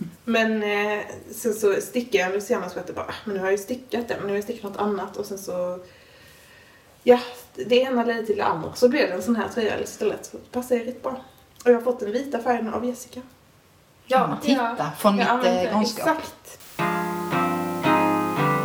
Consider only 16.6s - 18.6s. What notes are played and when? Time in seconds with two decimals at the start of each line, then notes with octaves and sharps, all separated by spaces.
16.79 G2 F3 G#3
17.31 G2 F3 C4
17.83 G#2 F3 C4 D#4 G#4
18.36 F2 D3 G3 B3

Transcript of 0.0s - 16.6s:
Men eh, sen så stickade jag en Louisiana-sweater bara, "Ah, men nu har jag ju stickat den, nu har jag stickat något annat och sen så Ja, det ena ledde till det andra. Så blev det en sån här tröja istället. Så det passar ju rätt bra. Och jag har fått den vita färgen av Jessica. Ja. Titta, från Jag mitt eh, den garnskap. Exakt.